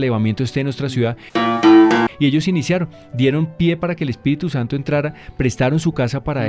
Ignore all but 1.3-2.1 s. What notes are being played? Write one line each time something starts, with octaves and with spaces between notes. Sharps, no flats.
A#2
A2
A#2